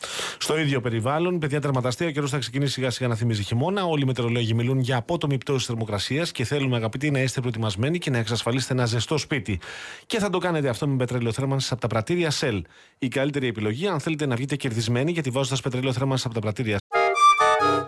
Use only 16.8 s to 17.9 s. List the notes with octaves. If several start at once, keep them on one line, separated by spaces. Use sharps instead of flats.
G4 A#4 D#5 F5 G#5 D#6
D6
A4 D#5 F#5 A5 D6 D#6
G2 C3 G#4 A#4 G#5 D#6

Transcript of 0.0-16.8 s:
Στο ίδιο περιβάλλον, παιδιά τερματαστεί, ο καιρός θα ξεκινήσει σιγά σιγά να θυμίζει χειμώνα. Όλοι οι μετεωρολόγοι μιλούν για απότομη πτώση θερμοκρασίας και θέλουμε, αγαπητοί, να είστε προετοιμασμένοι και να εξασφαλίσετε ένα ζεστό σπίτι. Και θα το κάνετε αυτό με πετρέλαιο θέρμανσης από τα πρατήρια Shell. Η καλύτερη επιλογή, αν θέλετε να βγείτε κερδισμένοι, γιατί βάζοντας πετρέλαιο θέρμανσης από τα πρατήρια